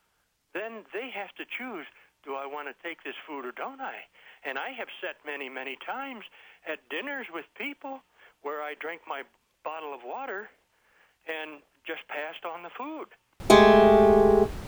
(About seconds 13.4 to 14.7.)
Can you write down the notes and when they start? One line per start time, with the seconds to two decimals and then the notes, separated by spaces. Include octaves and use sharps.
13.50 G#3 A3 G4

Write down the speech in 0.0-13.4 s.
then they have to choose, do I want to take this food or don't I? And I have sat many, many times at dinners with people where I drank my bottle of water and just passed on the food.